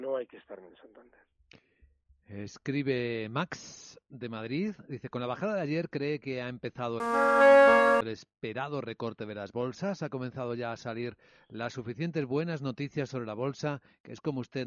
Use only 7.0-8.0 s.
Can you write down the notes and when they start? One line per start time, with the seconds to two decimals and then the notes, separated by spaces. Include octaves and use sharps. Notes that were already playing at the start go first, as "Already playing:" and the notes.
Already playing: A#3
7.13 C#4
7.40 C#5
7.67 A#3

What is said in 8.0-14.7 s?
el esperado recorte de las bolsas, ha comenzado ya a salir las suficientes buenas noticias sobre la bolsa, que es como usted